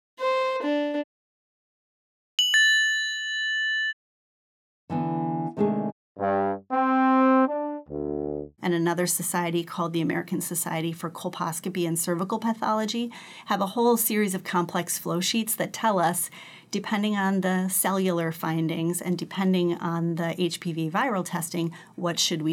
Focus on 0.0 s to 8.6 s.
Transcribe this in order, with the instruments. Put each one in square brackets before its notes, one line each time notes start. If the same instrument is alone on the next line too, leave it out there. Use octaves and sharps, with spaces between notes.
[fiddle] C5
D4
[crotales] F#7
A6
[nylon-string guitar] D3 E3 B3
C3 D#3 G#3 A3 D4 G#4
[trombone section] G2
C4
D4
D2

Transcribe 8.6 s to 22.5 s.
and another society called the American Society for Colposcopy and Cervical Pathology have a whole series of complex flow sheets that tell us depending on the cellular findings and depending on the HPV viral testing, what should we